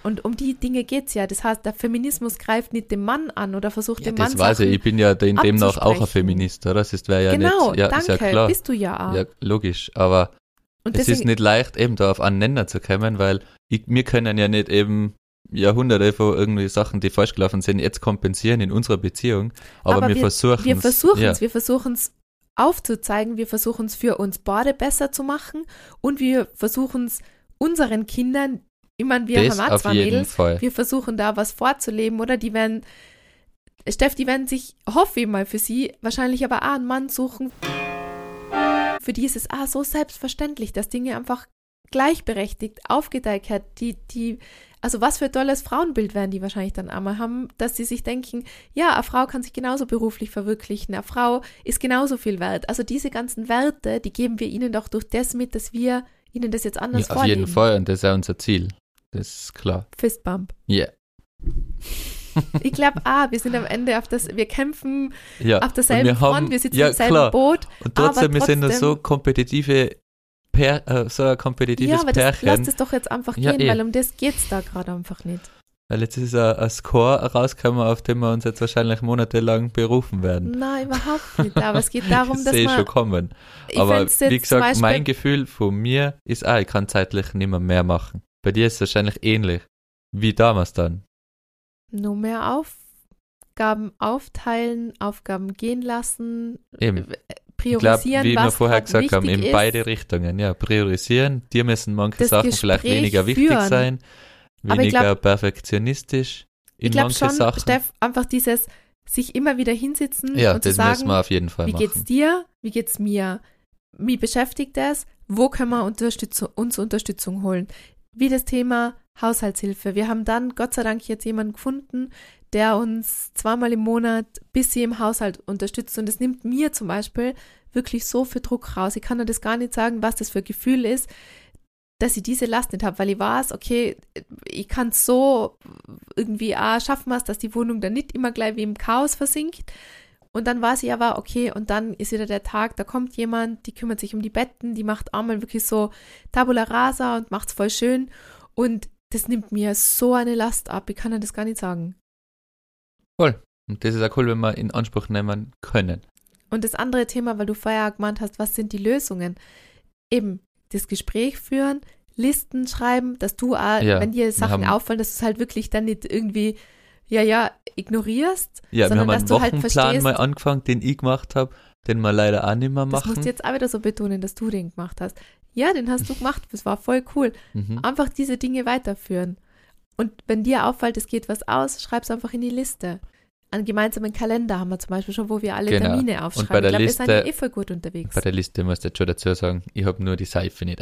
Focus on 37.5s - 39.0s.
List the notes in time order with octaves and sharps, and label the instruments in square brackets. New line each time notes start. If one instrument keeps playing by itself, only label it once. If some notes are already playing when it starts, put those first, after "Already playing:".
[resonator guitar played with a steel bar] C#3 F3
[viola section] D4 D#5 [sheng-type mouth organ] G4 F5 G5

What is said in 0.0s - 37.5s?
Und um die Dinge geht's ja. Das heißt, der Feminismus greift nicht den Mann an oder versucht Ja, dem Mann das weiß Sachen. ich, ich bin ja in demnach auch ein. Feminist, oder? Das wäre ja genau, nicht, ja, danke, ist ja klar. bist du ja auch. Ja, logisch, aber und es ist nicht leicht, eben da auf einen Nenner zu kommen, weil ich, wir können ja nicht eben Jahrhunderte von irgendwie Sachen, die falsch gelaufen sind, jetzt kompensieren in unserer Beziehung, aber, Aber wir, versuchen wir versuchen ja, es, wir versuchen es aufzuzeigen, wir versuchen es für uns beide besser zu machen und wir versuchen es unseren Kindern, ich meine, wir das haben auch zwei Mädels, Fall. wir versuchen da was vorzuleben oder die werden, Steff, die werden sich, hoffe ich mal für sie, wahrscheinlich aber auch einen Mann suchen,